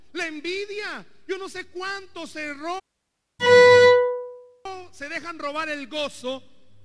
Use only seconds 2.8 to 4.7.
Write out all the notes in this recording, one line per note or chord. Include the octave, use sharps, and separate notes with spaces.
B4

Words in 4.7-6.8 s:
se dejan robar el gozo